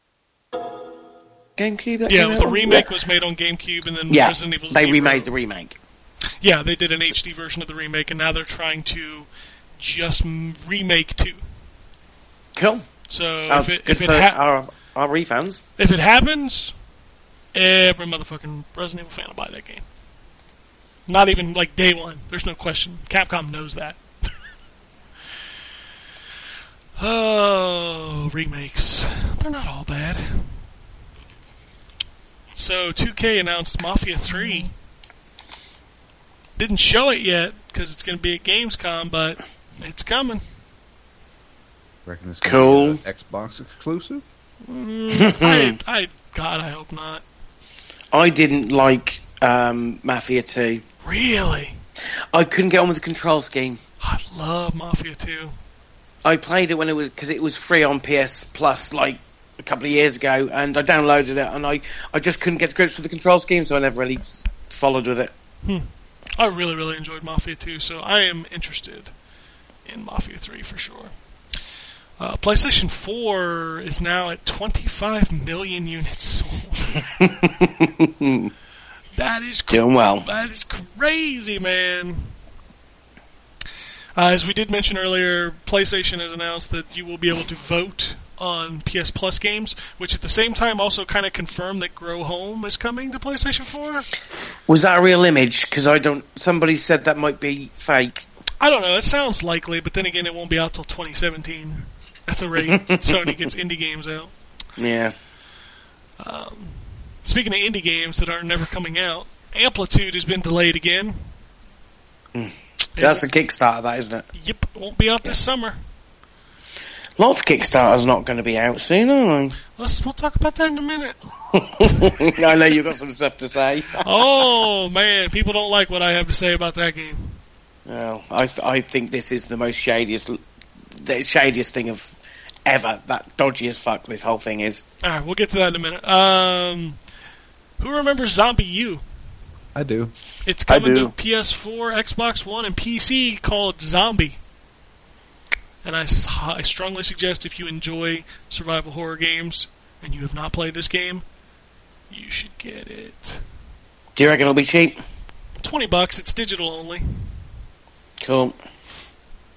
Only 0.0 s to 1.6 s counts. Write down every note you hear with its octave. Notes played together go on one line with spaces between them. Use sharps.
B3 E4 G#4 A#4 F5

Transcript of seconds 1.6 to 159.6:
GameCube? That Yeah, came well, the on? remake was made on GameCube, and then Yeah, Resident Evil they Zero- remade the remake. Yeah, they did an HD version of the remake, and now they're trying to just remake two. Cool. So Oh, if it good if it, ha- our, our refans. if it happens, every motherfucking Resident Evil fan will buy that game. Not even like day one. There's no question. Capcom knows that. oh, remakes. They're not all bad. So 2K announced Mafia 3. Didn't show it yet because it's going to be at Gamescom, but it's coming. Reckon this Cool. Be, uh, Xbox exclusive. I, I, God, I hope not. I didn't like um, Mafia 2. Really? I couldn't get on with the control scheme. I love Mafia 2. I played it when it was because it was free on PS Plus like a couple of years ago, and I downloaded it, and I I just couldn't get to grips with the control scheme, so I never really followed with it. I really, really enjoyed Mafia 2, so I am interested in Mafia 3 for sure. Uh, PlayStation 4 is now at 25 million units sold. that is cr- Doing well. that is crazy, man. Uh, as we did mention earlier, PlayStation has announced that you will be able to vote on PS Plus games, which at the same time also kind of confirmed that Grow Home is coming to PlayStation 4. Was that a real image? Because I don't. Somebody said that might be fake. I don't know. It sounds likely, but then again, it won't be out till 2017 at the rate Sony gets indie games out. Yeah. Speaking of indie games that are never coming out, Amplitude has been delayed again. That's a Kickstarter, that isn't it? Yep, won't be out this summer. A lot of Kickstarters not going to be out soon, are Let's we'll talk about that in a minute. I know you've got some stuff to say. Oh man, people don't like what I have to say about that game. Well, I th- I think this is the most shadiest, the shadiest thing of ever. That dodgy as fuck. This whole thing is. All right, we'll get to that in a minute. Um, who remembers ZombiU? I do. It's I coming to. PS4, Xbox One, and PC called Zombi. And I, I strongly suggest if you enjoy survival horror games and you have not played this game, you should get it. Do you reckon it'll be cheap? 20 bucks, it's digital only. Cool.